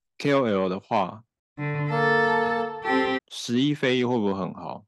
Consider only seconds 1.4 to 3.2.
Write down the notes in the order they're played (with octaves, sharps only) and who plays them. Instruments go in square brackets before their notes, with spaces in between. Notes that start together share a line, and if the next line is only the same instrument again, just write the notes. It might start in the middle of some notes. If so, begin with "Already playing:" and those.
[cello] D3
[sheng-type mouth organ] A#3 A5 [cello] A4
[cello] C4 G4 [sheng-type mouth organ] A4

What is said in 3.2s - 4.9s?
十一飞一会不会很好？